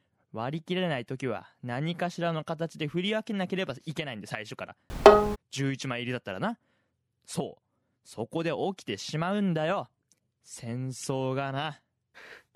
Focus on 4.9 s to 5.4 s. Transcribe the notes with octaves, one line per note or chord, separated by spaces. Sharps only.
G#3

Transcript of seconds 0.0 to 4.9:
割り切れない時は何かしらの形で振り分けなければいけないんで、最初から。